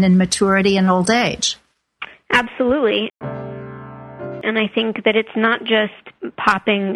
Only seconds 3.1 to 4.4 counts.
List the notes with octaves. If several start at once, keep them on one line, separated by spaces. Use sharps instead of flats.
D2 C3 G3 D4
C3 G3 D4 F4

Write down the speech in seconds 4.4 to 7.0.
And I think that it's not just popping